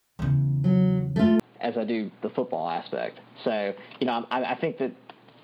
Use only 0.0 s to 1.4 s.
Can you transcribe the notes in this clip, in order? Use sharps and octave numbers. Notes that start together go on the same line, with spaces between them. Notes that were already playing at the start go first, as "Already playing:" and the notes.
E2 C#3
F#3
A3 F4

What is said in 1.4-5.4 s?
as I do the football aspect. So you know I, I think that